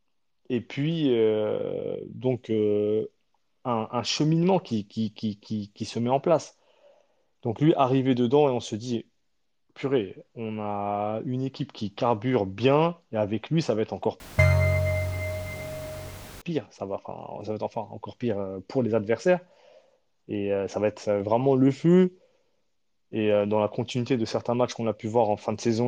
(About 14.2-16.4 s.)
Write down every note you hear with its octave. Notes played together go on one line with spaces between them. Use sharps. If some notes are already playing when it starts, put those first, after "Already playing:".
F#2 C#3 D#5 C7